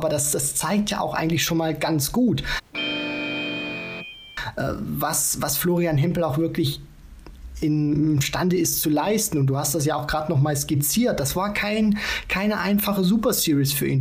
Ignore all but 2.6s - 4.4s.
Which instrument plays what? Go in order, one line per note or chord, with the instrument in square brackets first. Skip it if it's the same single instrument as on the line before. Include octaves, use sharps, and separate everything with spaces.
[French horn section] B2 D4 [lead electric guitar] F3 A3 [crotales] D7 G7 [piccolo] D#7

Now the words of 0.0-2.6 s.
aber das, das zeigt ja auch eigentlich schon mal ganz gut,